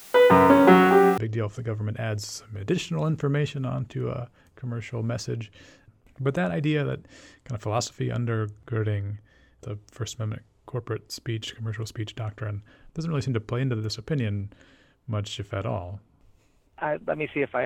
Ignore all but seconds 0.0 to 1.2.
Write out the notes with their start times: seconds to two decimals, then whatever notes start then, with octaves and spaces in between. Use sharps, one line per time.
0.14 B4
0.30 F#2
0.50 C#4
0.67 F#3
0.91 G4